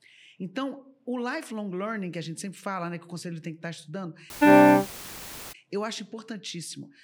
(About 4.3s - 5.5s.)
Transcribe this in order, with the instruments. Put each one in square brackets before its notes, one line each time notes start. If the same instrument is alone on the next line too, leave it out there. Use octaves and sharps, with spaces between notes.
[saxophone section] C3 G3 D4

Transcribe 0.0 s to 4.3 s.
Então, o lifelong learning, que a gente sempre fala, né, que o conselheiro tem que estar estudando,